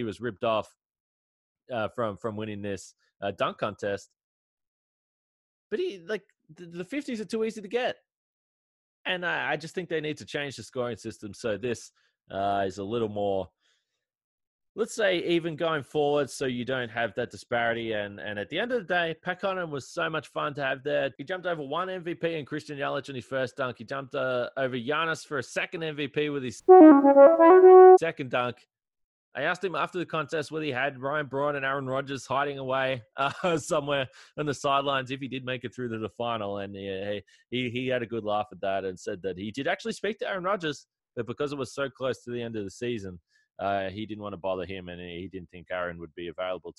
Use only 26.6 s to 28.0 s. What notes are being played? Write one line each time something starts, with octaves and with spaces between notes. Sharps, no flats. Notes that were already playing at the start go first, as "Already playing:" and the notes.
F#4
D#4
C#4
C#4
C#4
E4
E4
F#4
F#4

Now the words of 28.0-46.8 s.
second dunk. I asked him after the contest whether he had Ryan Braun and Aaron Rodgers hiding away uh, somewhere on the sidelines if he did make it through to the final. And he, he, he had a good laugh at that and said that he did actually speak to Aaron Rodgers, but because it was so close to the end of the season, uh, he didn't want to bother him and he didn't think Aaron would be available